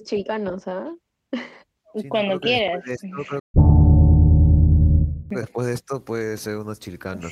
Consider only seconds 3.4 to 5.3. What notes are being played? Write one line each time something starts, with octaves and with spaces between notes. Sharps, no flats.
F1 D#2 A2 D3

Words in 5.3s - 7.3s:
que después de esto puede ser unos chilcanos.